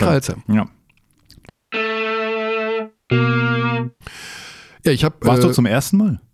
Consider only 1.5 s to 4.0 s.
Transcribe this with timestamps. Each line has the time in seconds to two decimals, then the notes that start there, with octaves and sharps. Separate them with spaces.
1.74 A3
3.11 B2 A#3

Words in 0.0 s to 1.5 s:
Kreilsheim. Ja.